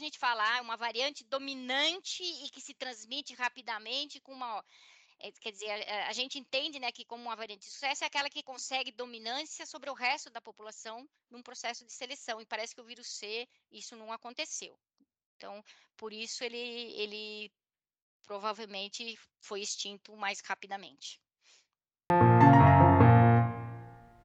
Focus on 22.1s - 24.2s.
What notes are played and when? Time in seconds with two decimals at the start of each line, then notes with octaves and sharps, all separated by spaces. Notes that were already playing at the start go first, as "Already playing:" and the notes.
Already playing: F3
22.21 A#2
22.41 C#3 A5
22.53 A#5
22.60 F#2
22.67 A#5
22.80 F3
23.00 A#2